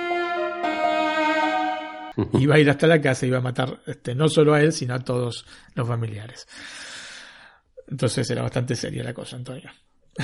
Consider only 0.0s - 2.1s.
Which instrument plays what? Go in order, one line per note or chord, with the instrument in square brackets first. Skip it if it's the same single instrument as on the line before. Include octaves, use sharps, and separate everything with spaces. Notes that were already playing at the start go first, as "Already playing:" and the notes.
Already playing: [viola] F4
[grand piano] F5
D#5
[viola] D#4 [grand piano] F5
[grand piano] D#5
F5
F#5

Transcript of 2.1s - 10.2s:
iba a ir hasta la casa y iba a matar este, no solo a él, sino a todos los familiares. Entonces era bastante seria la cosa, Antonio.